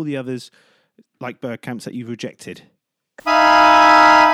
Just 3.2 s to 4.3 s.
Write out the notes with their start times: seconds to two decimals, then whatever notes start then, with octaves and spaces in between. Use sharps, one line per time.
3.27 D#4 E5 F5 G#5 B5 D#6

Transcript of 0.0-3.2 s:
the others, like Bergkamp's, that you've rejected?